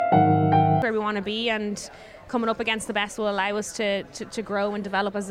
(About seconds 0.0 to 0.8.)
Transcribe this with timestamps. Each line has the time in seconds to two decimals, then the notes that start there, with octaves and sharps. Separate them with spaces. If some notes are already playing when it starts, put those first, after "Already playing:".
Already playing: E5 F5
0.12 G#2 D#3 F#3 F#5
0.52 G5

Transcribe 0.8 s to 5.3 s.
where we want to be, and coming up against the best will allow us to, to, to grow and develop as